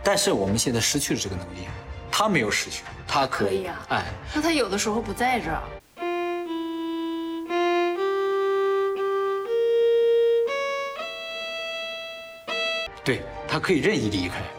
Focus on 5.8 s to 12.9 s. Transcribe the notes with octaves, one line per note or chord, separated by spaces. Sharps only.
F4
E4
F4
G4
G4
A#4
C#5
E5
E5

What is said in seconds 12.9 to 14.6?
对他可以任意离开，